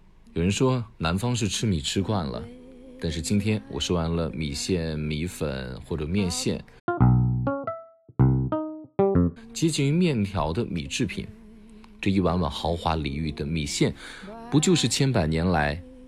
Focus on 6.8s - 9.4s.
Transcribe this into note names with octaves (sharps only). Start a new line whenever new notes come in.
F4
B1
C#4
E5
C2
D#4
G3
F2